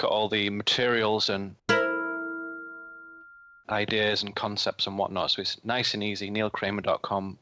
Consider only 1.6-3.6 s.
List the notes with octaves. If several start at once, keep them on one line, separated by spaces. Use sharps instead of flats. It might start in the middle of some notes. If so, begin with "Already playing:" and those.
E4 A#4 F6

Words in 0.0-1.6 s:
all the materials and